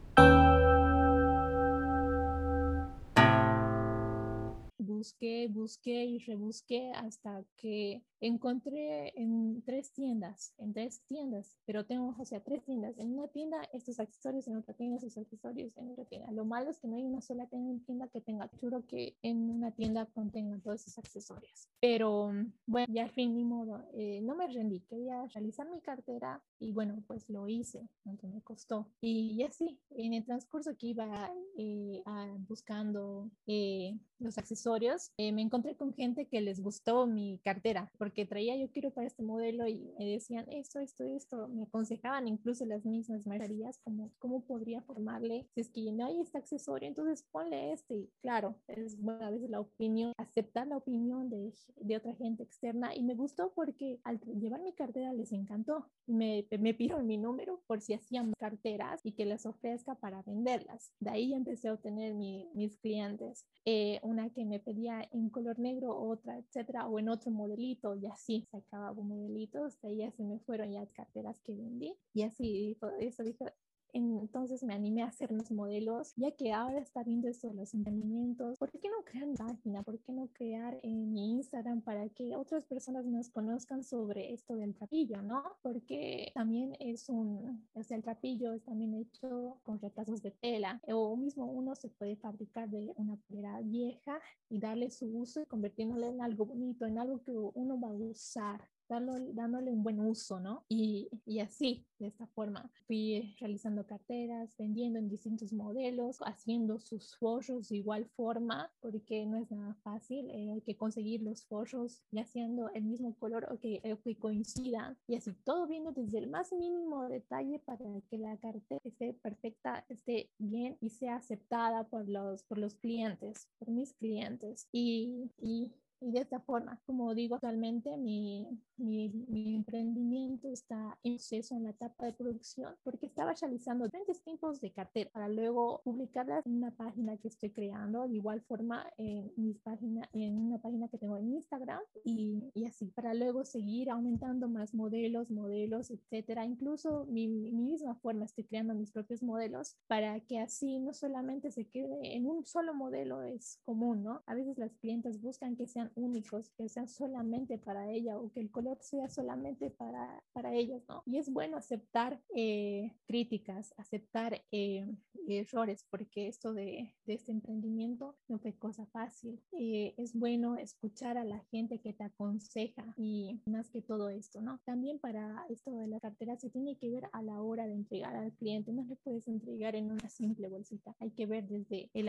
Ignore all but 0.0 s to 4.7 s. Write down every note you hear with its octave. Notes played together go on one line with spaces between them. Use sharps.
D#2 C#4 B4 G5 E6 G6
A2 C3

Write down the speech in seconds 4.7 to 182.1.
Busqué, busqué y rebusqué hasta que encontré en tres tiendas, en tres tiendas, pero tengo, o sea, tres tiendas. En una tienda estos accesorios, en otra tienda estos accesorios, en otra tienda. Lo malo es que no hay una sola tienda que tenga, juro que en una tienda contengan todos esos accesorios. Pero bueno, ya al fin ni modo, eh, no me rendí, quería realizar mi cartera y bueno, pues lo hice, aunque me costó. Y, así, en el transcurso que iba eh, buscando eh, los accesorios, me encontré con gente que les gustó mi cartera, porque traía yo quiero para este modelo y me decían esto, esto, esto, me aconsejaban incluso las mismas maravillas como cómo podría formarle si es que no hay este accesorio, entonces ponle este y claro, es bueno a veces la opinión, aceptar la opinión de, de otra gente externa y me gustó porque al llevar mi cartera les encantó, me, me pidieron mi número por si hacían carteras y que les ofrezca para venderlas. De ahí empecé a obtener mi, mis clientes, eh, una que me pedía en color negro, otra, etcétera, o en otro modelito y así sacaba modelitos, de ahí así me fueron ya carteras que vendí y así eso dije, entonces me animé a hacer los modelos, ya que ahora está viendo esto de los emprendimientos. ¿Por qué no crear página? ¿Por qué no crear en mi Instagram para que otras personas nos conozcan sobre esto del trapillo, no? Porque también es un, o sea, el trapillo es también hecho con retazos de tela o mismo uno se puede fabricar de una tela vieja y darle su uso y convirtiéndolo en algo bonito, en algo que uno va a usar dándole un buen uso, ¿no? Y, y, así, de esta forma, fui realizando carteras, vendiendo en distintos modelos, haciendo sus forros de igual forma, porque no es nada fácil, eh, hay que conseguir los forros y haciendo el mismo color o eh, que coincidan, y así todo viendo desde el más mínimo detalle para que la cartera esté perfecta, esté bien y sea aceptada por los, por los clientes, por mis clientes. Y, y y de esta forma, como digo actualmente, mi, mi, mi, emprendimiento está en proceso en la etapa de producción porque estaba realizando diferentes tipos de cartera para luego publicarlas en una página que estoy creando, de igual forma en, mis página, en una página que tengo en Instagram y, y, así, para luego seguir aumentando más modelos, modelos, etcétera. Incluso mi, mi misma forma estoy creando mis propios modelos para que así no solamente se quede en un solo modelo, es común, ¿no? A veces las clientes buscan que sean únicos, que sean solamente para ella o que el color sea solamente para, para ellos, ¿no? Y es bueno aceptar eh, críticas, aceptar eh, errores, porque esto de, de, este emprendimiento no fue cosa fácil. Eh, es bueno escuchar a la gente que te aconseja y más que todo esto, ¿no? También para esto de la cartera se tiene que ver a la hora de entregar al cliente, no le puedes entregar en una simple bolsita, hay que ver desde el